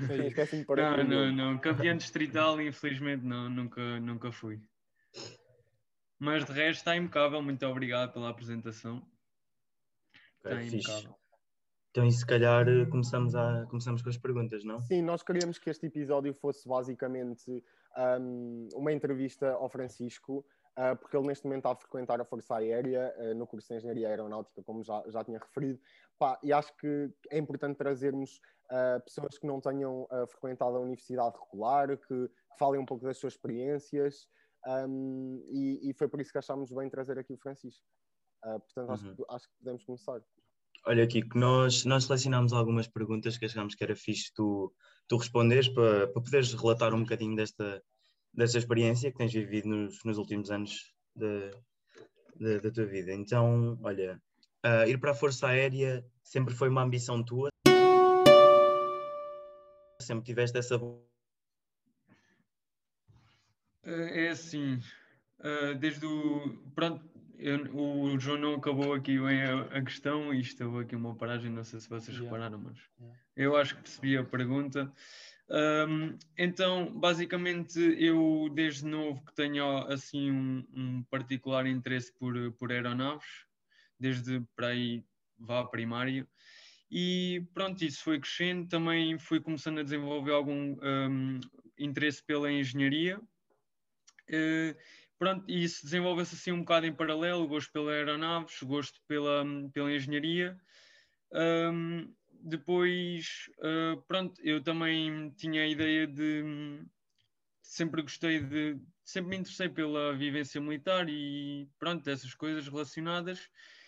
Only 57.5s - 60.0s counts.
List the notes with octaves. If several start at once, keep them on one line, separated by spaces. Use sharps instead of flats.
F#4
D5